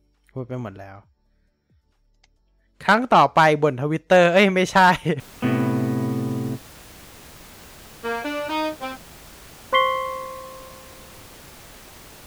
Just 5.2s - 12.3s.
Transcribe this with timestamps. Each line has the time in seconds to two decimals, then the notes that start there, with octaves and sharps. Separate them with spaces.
5.42 A2 C3 B3
8.04 A#3
8.24 D4
8.49 D#4
8.81 C4
9.73 C5 C6 C#6 B6 C7 G7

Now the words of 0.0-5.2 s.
พูดไปหมดแล้วครั้งต่อไปบนทวิตเตอร์เอ้ย ไม่ใช่